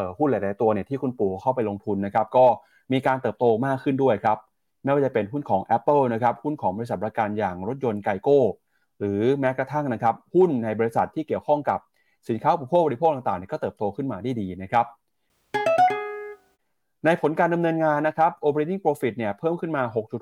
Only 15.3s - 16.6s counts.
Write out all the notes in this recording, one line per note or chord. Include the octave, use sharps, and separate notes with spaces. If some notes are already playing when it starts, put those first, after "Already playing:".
G#4
E5
F#5
G#4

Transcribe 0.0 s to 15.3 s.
หุ้นหลาย ๆ ตัวเนี่ยที่คุณปู่เข้าไปลงทุนนะครับก็มีการเติบโตมากขึ้นด้วยครับ ไม่ว่าจะเป็นหุ้นของ Apple นะครับหุ้นของบริษัทประกันอย่างรถยนต์ไกโก้ หรือแม้กระทั่งนะครับหุ้นในบริษัทที่เกี่ยวข้องกับสินค้าอุปโภคบริโภคต่างๆเนี่ยก็เติบโตขึ้นมาได้ดีนะครับ